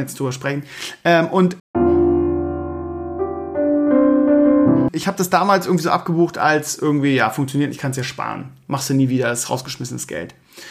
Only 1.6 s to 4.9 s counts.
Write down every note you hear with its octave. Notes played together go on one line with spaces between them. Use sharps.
E2 D3 F3 F4
G4
D4
D4
C4
D4
C4
C3 E3